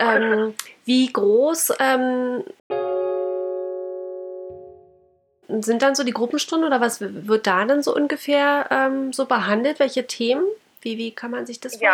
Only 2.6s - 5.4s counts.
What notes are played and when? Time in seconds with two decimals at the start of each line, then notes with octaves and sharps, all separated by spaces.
2.70 F#4 G#4 C#5 F5